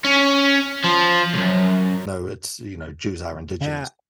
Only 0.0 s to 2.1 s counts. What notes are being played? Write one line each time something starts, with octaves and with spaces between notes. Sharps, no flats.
C#4
F3
B1 F#2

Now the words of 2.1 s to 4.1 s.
though it's you know Jews are indigenous